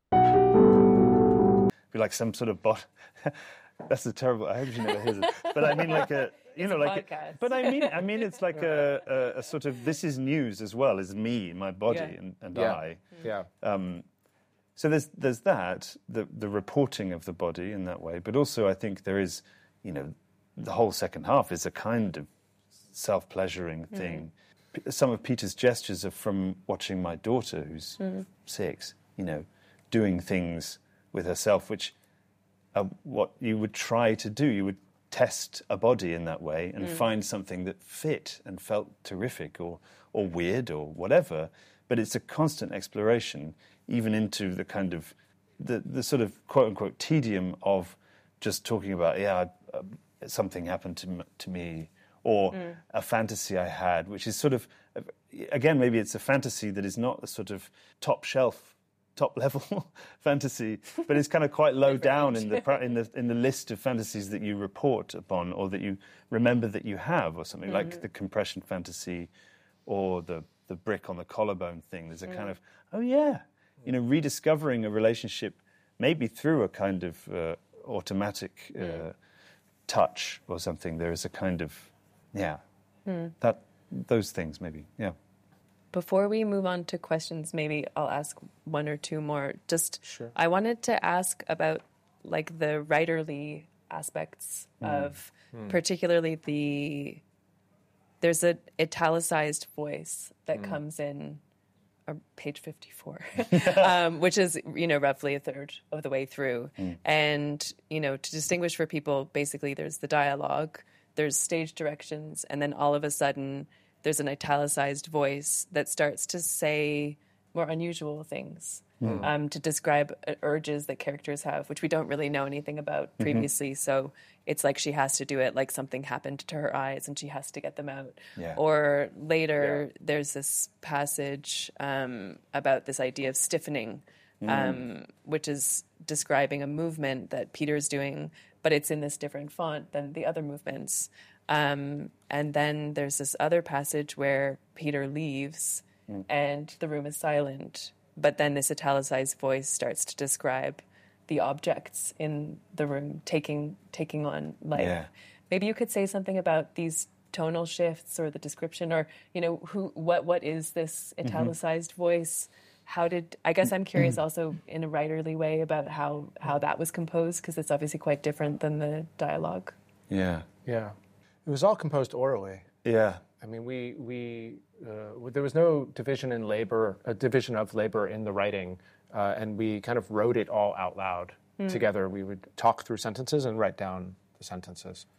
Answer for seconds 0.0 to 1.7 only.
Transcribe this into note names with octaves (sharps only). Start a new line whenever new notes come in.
B1 F#5
G4
A2 G3 B3 A4
G4
B1 F#4
A4
G4
A2 G3 B3 F#4